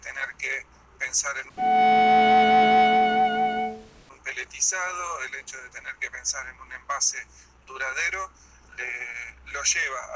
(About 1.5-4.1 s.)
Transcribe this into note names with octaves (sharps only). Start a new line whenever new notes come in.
A3 F#5